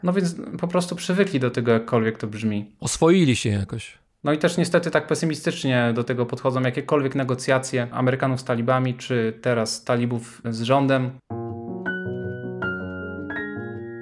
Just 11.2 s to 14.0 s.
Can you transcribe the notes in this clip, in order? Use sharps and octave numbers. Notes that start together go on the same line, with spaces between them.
A#2
A#2
F#3
F#3 F#6
B2
B2
F#3
F#2 F6
F#2
G#3
D3
G#6
G#3 A#6
A#2
A#2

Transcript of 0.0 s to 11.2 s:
No więc po prostu przywykli do tego, jakkolwiek to brzmi. Oswoili się jakoś. No i też niestety tak pesymistycznie do tego podchodzą jakiekolwiek negocjacje Amerykanów z talibami, czy teraz talibów z rządem.